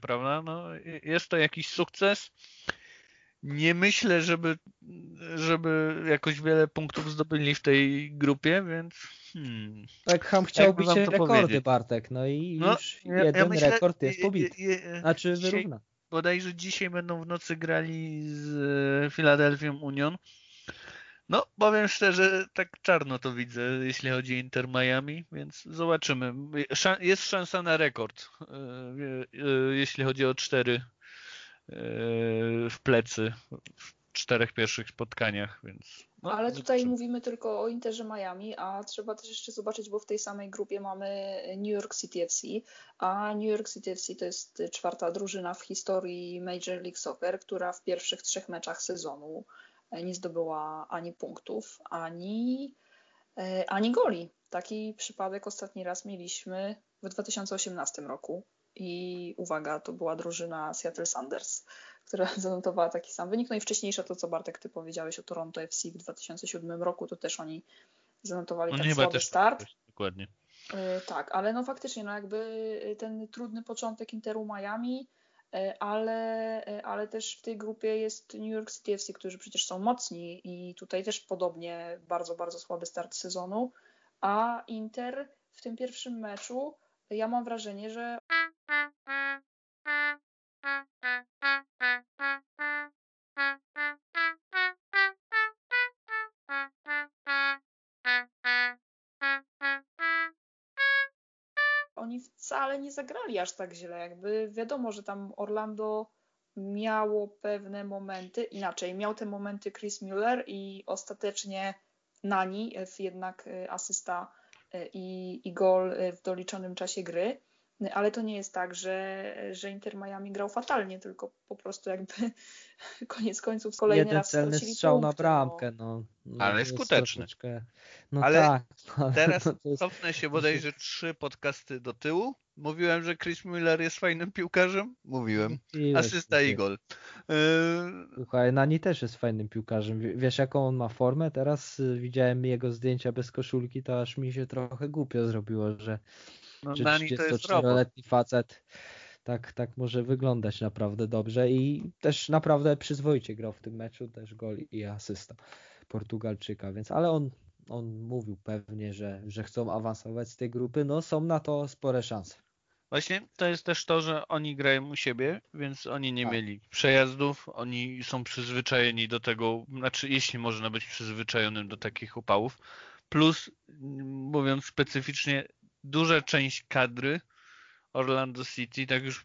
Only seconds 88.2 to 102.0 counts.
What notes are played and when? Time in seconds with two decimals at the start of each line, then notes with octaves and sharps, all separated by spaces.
88.31 E4
88.70 D4
89.09 C#4
89.87 D4
90.65 C#4
91.04 B3
91.43 C#4
91.81 B3
92.20 C#4
92.60 D4
93.38 C#4
93.76 D4
94.16 E4
94.55 F#4
94.94 G4
95.32 A4
95.72 B4
96.10 A4
96.50 C#4
96.88 D4
97.27 C#4
98.06 B3
98.44 B3
99.22 C#4
99.62 C#4
100.00 E4
100.78 C#5
101.57 D5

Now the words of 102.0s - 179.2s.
oni wcale nie zagrali aż tak źle, jakby wiadomo, że tam Orlando miało pewne momenty, inaczej, miał te momenty Chris Mueller i ostatecznie Nani, jednak e, asysta i, i gol w doliczonym czasie gry, ale to nie jest tak, że, że Inter Miami grał fatalnie, tylko po prostu jakby koniec końców kolejny Jeden raz celny strzał punkty, na bramkę. No. no ale skuteczny. Troszeczkę... No ale tak. Ale teraz jest... cofnę się bodajże trzy podcasty do tyłu. Mówiłem, że Chris Miller jest fajnym piłkarzem? Mówiłem. Asysta i gol. Słuchaj, Nani też jest fajnym piłkarzem. Wiesz jaką on ma formę? Teraz y, widziałem jego zdjęcia bez koszulki, to aż mi się trochę głupio zrobiło, że no, że 34-letni facet. Tak, tak może wyglądać naprawdę dobrze i też naprawdę przyzwoicie grał w tym meczu, też gol i asysta Portugalczyka, więc ale on, on mówił pewnie, że, że chcą awansować z tej grupy, no są na to spore szanse. Właśnie to jest też to, że oni grają u siebie, więc oni nie tak. mieli przejazdów, oni są przyzwyczajeni do tego, znaczy jeśli można być przyzwyczajonym do takich upałów, plus mówiąc specyficznie duża część kadry Orlando City, tak już